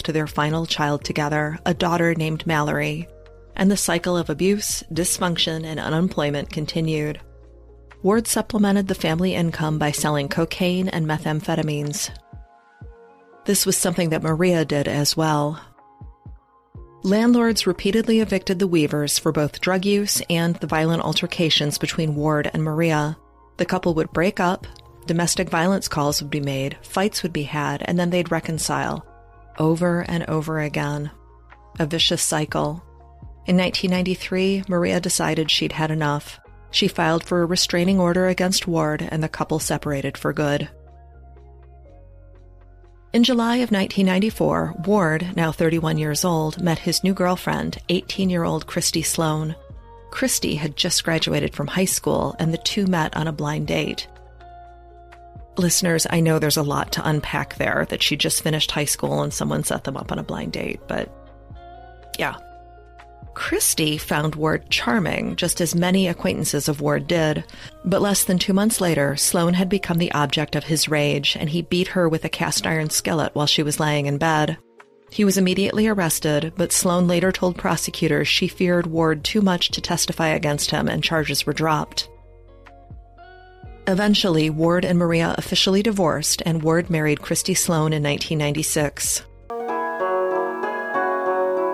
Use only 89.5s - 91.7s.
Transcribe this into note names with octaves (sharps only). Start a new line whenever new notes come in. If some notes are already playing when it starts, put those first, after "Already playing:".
Already playing: A#3 A#4
F#5
E4 G#4 G#5
F#3
A#3 E4
G#3 G#4 G#5
C#4 E4 F#4 F#5
F#3
E4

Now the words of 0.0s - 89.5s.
to their final child together, a daughter named Mallory. And the cycle of abuse, dysfunction, and unemployment continued. Ward supplemented the family income by selling cocaine and methamphetamines. This was something that Maria did as well. Landlords repeatedly evicted the Weavers for both drug use and the violent altercations between Ward and Maria. The couple would break up, domestic violence calls would be made, fights would be had, and then they'd reconcile. Over and over again. A vicious cycle. In 1993, Maria decided she'd had enough. She filed for a restraining order against Ward, and the couple separated for good. In July of 1994, Ward, now 31 years old, met his new girlfriend, 18 year old Christy Sloan. Christy had just graduated from high school, and the two met on a blind date. Listeners, I know there's a lot to unpack there that she just finished high school and someone set them up on a blind date, but yeah. Christy found Ward charming, just as many acquaintances of Ward did. But less than two months later, Sloan had become the object of his rage, and he beat her with a cast iron skillet while she was laying in bed. He was immediately arrested, but Sloan later told prosecutors she feared Ward too much to testify against him and charges were dropped. Eventually, Ward and Maria officially divorced, and Ward married Christy Sloan in 1996.